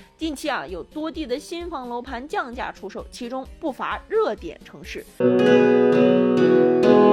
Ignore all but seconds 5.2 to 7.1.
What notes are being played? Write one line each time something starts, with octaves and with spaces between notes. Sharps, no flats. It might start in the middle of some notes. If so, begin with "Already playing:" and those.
Already playing: B2 F#3 B3
G#4
B2 B4
F#3 B3
E3 F#4
G#3 B3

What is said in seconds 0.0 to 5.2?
近期啊，有多地的新房楼盘降价出售，其中不乏热点城市。